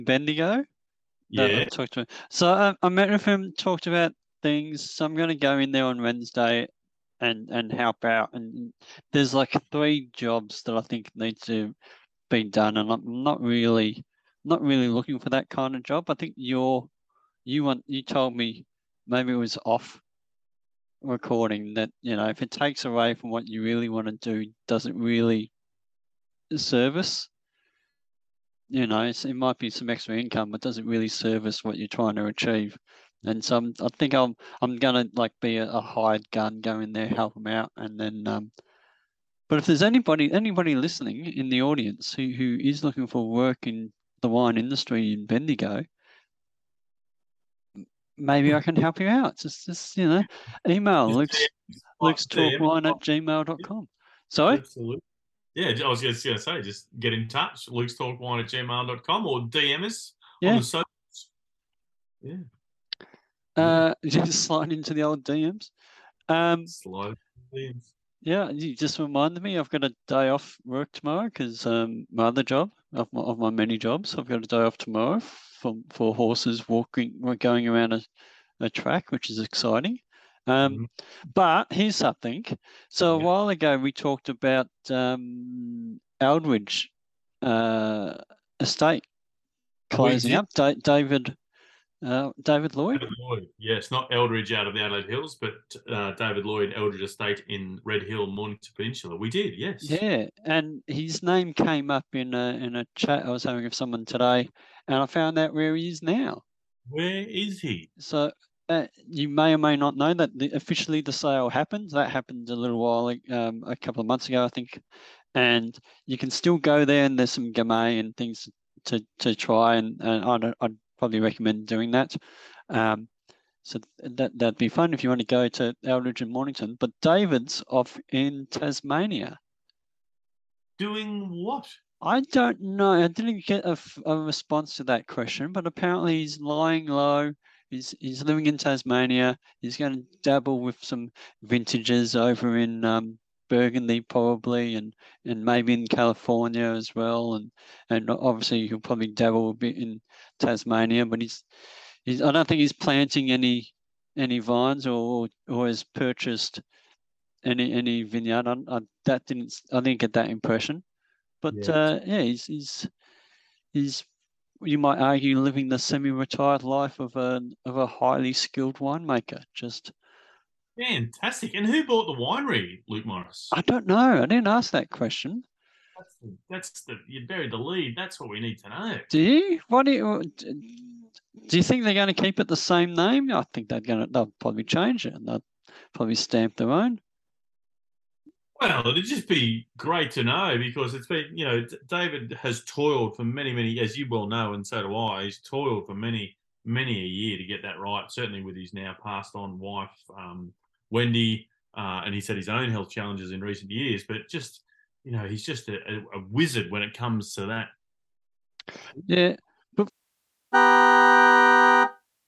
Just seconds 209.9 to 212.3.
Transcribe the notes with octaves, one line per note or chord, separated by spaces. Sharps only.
B3 G4 G5 A#5 F#6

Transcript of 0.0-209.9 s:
Bendigo? Yeah, talked to. So um, I met with him, talked about things. So I'm going to go in there on Wednesday and and help out. And there's like three jobs that I think need to be done, and I'm not really not really looking for that kind of job. I think you're you want you told me maybe it was off recording that you know if it takes away from what you really want to do, doesn't really service you know, it might be some extra income, but doesn't really service what you're trying to achieve. And so I'm, I think I'm I'm gonna like be a, a hired gun, go in there, help them out, and then. Um, but if there's anybody anybody listening in the audience who, who is looking for work in the wine industry in Bendigo, maybe I can help you out. Just just you know, email Luke's Luke's talkwine at gmail.com. Sorry? absolutely. Yeah, I was just going to say, just get in touch, Luke's Talkwine at gmail.com or DM us on the socials. Yeah, Uh, just slide into the old DMs. Um, slide. Yeah, you just reminded me I've got a day off work tomorrow because um, my other job of my, of my many jobs, I've got a day off tomorrow for for horses walking, going around a, a track, which is exciting. Um, Mhm. but here's something. So a while ago we talked about um, Eldridge uh, Estate closing up. Da- David uh, David Lloyd. David Lloyd. Yes, not Eldridge out of the Adelaide Hills, but uh, David Lloyd, Eldridge Estate in Red Hill, Mornington Peninsula. We did, yes. Yeah, and his name came up in a in a chat I was having with someone today, and I found out where he is now. Where is he? So uh, you may or may not know that the, officially the sale happened. That happened a little while, um, a couple of months ago, I think. And you can still go there, and there's some gamay and things to to try, and, and I'd, I'd probably recommend doing that. Um, so that that'd be fun if you want to go to Eldridge and Mornington. But David's off in Tasmania. Doing what? I don't know. I didn't get a response to that question, but apparently he's lying low. He's he's living in Tasmania. He's going to dabble with some vintages over in um, Burgundy, probably, and and maybe in California as well. And and obviously he'll probably dabble a bit in Tasmania, but he's he's. I don't think he's planting any any vines or or has purchased any any vineyard. I, I, that didn't. I didn't get that impression. But Yeah. uh, yeah, he's he's he's you might argue living the semi-retired life of a of a highly skilled winemaker. Just Fantastic. And who bought the winery, Luke Morris? I don't know. I didn't ask that question. That's the, that's the you buried the lead. That's what we need to know. Do you? What do you? Do you think they're going to keep it the same name? I think they're going to. They'll probably change it. and They'll probably stamp their own. Well, it'd just be great to know because it's been, you know, David has toiled for many, many, as you well know, and so do I. He's toiled for many, many a year to get that right. Certainly with his now passed on wife, um, Wendy, uh, and he's had his own health challenges in recent years. But just you know, he's just a, a, wizard when it comes to that. Yeah, but